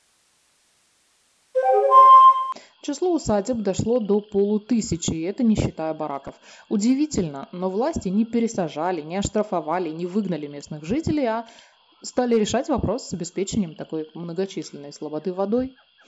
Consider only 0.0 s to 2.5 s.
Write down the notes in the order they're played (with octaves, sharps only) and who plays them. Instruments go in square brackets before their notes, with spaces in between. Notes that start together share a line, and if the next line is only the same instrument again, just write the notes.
[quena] C5
G5
G#4
C#5
C6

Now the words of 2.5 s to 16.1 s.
Число усадеб дошло до полутысячи, и это не считая бараков. Удивительно, но власти не пересажали, не оштрафовали, не выгнали местных жителей, а стали решать вопрос с обеспечением такой многочисленной слободы водой.